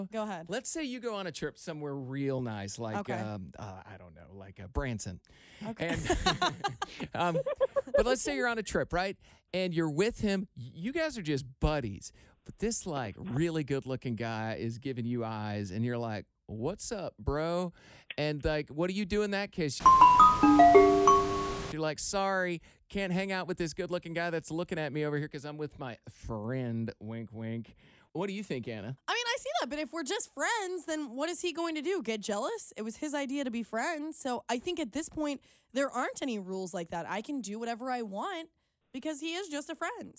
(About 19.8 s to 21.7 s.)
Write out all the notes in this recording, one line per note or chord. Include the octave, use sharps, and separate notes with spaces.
C6
B5
D#6
D4
F5
G4
C#6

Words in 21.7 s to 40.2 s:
You're like, sorry, can't hang out with this good looking guy that's looking at me over here because I'm with my friend. Wink, wink. What do you think, Anna? I mean, I see that, but if we're just friends, then what is he going to do? Get jealous? It was his idea to be friends. So I think at this point, there aren't any rules like that. I can do whatever I want because he is just a friend.